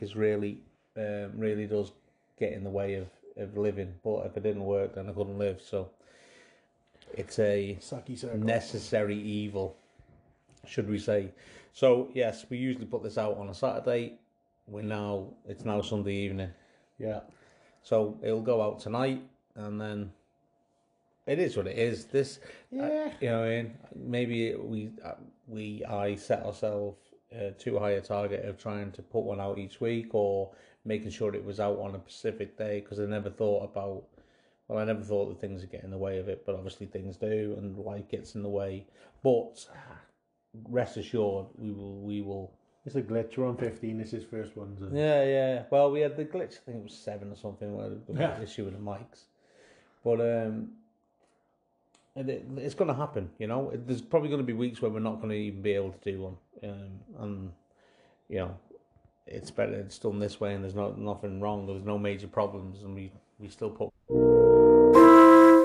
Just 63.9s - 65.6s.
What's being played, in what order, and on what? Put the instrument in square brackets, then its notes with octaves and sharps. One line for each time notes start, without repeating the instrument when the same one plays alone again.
[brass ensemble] B1 A#4
[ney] E4 [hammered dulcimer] C5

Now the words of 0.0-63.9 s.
is really, um, really does get in the way of, of living. But if it didn't work, then I couldn't live. So it's a necessary evil, should we say? So yes, we usually put this out on a Saturday. We now it's now Sunday evening, yeah. so it'll go out tonight, and then it is what it is. This, Yeah. you know, what I mean, maybe we uh, we I set ourselves uh, too high a target of trying to put one out each week or making sure it was out on a specific day because I never thought about. Well, I never thought that things would get in the way of it, but obviously things do, and life gets in the way. But rest assured, we will we will It's a glitch. We're on 15. This is first one. So. yeah, yeah. Well, we had the glitch. I think it was seven or something. Where was Yeah. an issue with the mics, but um, it, it's going to happen. You know, there's probably going to be weeks where we're not going to even be able to do one, um, and you know, it's better it's done this way, and there's not nothing wrong. There's no major problems, and we we still put